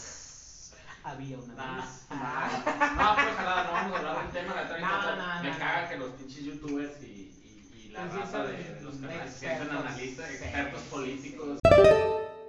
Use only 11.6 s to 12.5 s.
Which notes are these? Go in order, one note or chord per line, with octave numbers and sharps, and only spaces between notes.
E5
D5
G4
D#5
A4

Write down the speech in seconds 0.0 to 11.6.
Había una Nah, vez. nah. No, pues ojalá no vamos a hablar del tema de la No, no, Me no, caga que los pinches youtubers y la Pues sí, raza de, de los canales expertos, sienten analistas, sí, expertos sí, políticos.